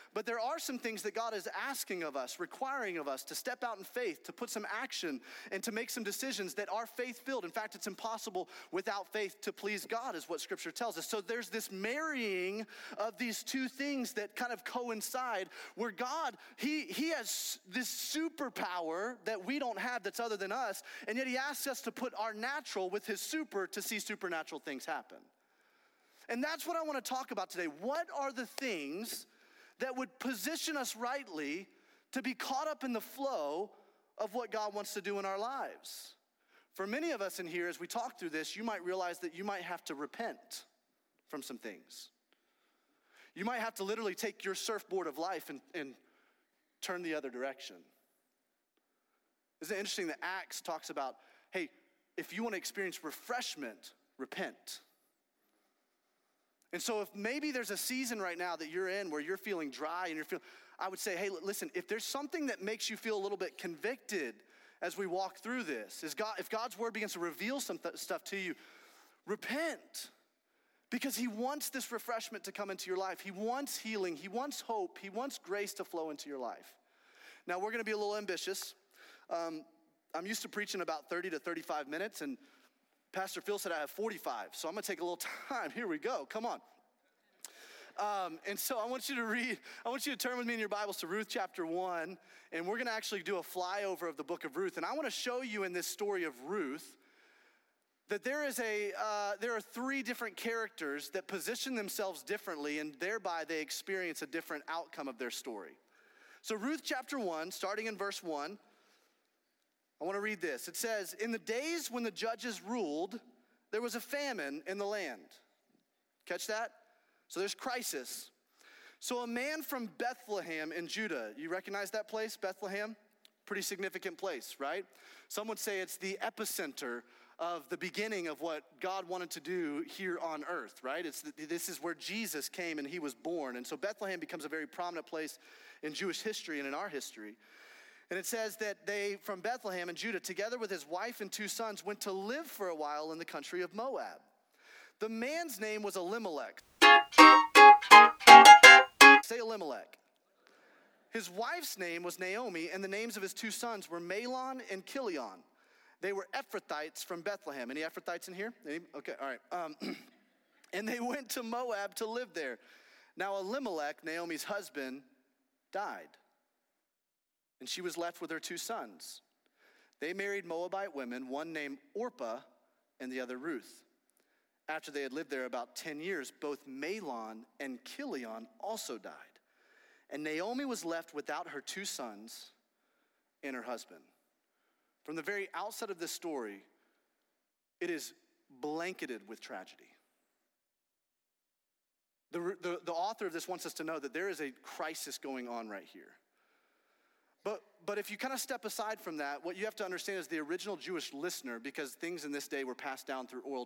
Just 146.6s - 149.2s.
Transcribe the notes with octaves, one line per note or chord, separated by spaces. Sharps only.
C#4 F4 G#4
C4 D#4 G4 A#5 C#6
C#4 G#4
A#3 D#4 G#4 G#5 C6
A#3 C#4 G4 F5 G#5
F5 G#5
C4 G4 F5 G#5
C#4 G#4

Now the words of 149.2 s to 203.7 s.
Say Elimelech. His wife's name was Naomi, and the names of his two sons were Mahlon and Chilion. They were Ephrathites from Bethlehem. Any Ephrathites in here? Any? Okay, all right. Um, and they went to Moab to live there. Now, Elimelech, Naomi's husband, died, and she was left with her two sons. They married Moabite women, one named Orpah and the other Ruth. After they had lived there about 10 years, both Mahlon and Chilion also died. And Naomi was left without her two sons and her husband. From the very outset of this story, it is blanketed with tragedy. The, the, the, author of this wants us to know that there is a crisis going on right here. But, but if you kind of step aside from that, what you have to understand is the original Jewish listener, because things in this day were passed down through oral